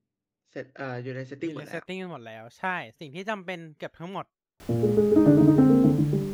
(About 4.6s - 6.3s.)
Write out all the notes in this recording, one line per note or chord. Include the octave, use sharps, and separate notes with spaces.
A#2
G#3
G#3
G#3 D#4
D3 D4
D#4
D3
D#4
G#3 C4
A#3
D3
D3
G3